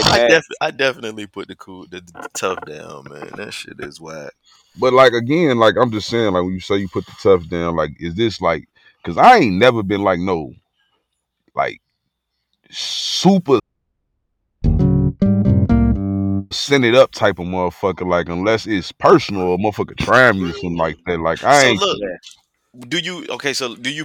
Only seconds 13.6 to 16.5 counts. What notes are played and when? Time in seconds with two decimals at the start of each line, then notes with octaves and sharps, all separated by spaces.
14.64 F#1 D#2
14.79 D1 G1 C#3 F#3
15.22 G#2 G3
15.45 F#2 A2 C3 G3
15.69 C2 A2 G3 A#3
15.95 G2